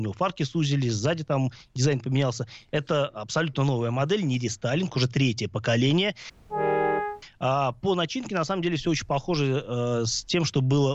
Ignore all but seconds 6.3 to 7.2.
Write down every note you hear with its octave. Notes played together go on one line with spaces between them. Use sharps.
D#3 G3 G#4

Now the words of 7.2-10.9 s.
А по начинке, на самом деле, все очень похоже э, с тем, что было